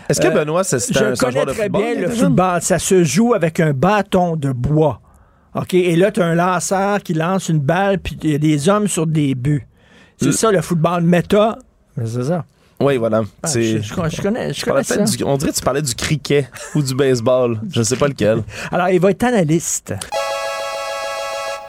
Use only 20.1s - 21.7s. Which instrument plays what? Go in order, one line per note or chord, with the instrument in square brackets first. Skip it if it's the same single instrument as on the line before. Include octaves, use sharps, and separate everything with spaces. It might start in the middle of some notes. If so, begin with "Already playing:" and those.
[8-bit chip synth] C#5 E5 G#5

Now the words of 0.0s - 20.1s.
Est-ce que Euh, Benoît, c'est Je un, un connais très football? bien le football. Ça se joue avec un bâton de bois. OK? Et là, tu as un lanceur qui lance une balle, puis il y a des hommes sur des buts. C'est Le- ça, le football méta. C'est ça. Oui, voilà. Ah, C'est- je, je- je connais, je connais ça. du- on dirait que tu parlais du cricket ou du baseball. Je ne sais pas lequel. Alors, il va être analyste.